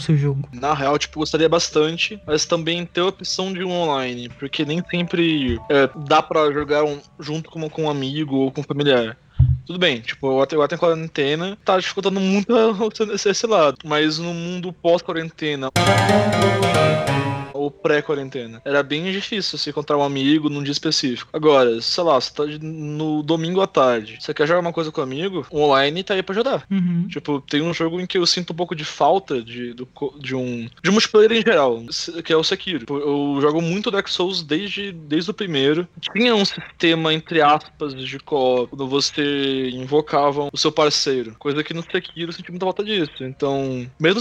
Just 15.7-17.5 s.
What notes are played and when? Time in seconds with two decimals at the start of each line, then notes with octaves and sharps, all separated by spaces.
15.76 F3
15.87 G3
15.98 G3
16.09 G#3
16.33 F3
16.42 G3
16.63 F3
16.74 D#3
17.07 C#3